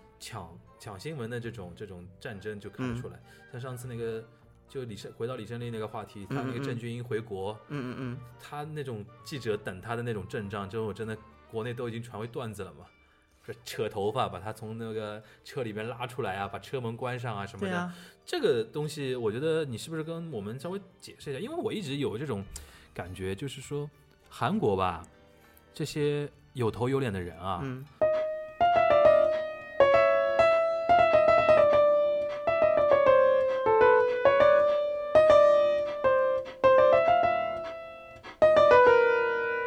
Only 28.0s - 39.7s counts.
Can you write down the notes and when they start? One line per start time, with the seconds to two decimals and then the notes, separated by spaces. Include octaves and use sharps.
28.02 D#5
28.61 F5
28.76 E5
28.90 D5
29.05 D#5
29.80 C#5
29.94 E5
30.39 E5
30.89 F5
30.99 E5
31.13 D#5
31.28 E5
31.38 E5
31.49 D#5
31.57 D5
31.73 D5
32.47 E5
32.62 D#5
32.77 D5
32.91 C#5
33.06 C5
33.66 A4
33.81 B4
34.25 C#5
34.40 D5
35.15 D#5
35.30 D5
36.04 C5
36.64 C5
36.78 D5
36.93 E5
37.08 F5
37.23 E5
38.42 D#5
38.57 D5
38.71 B4
38.87 A#4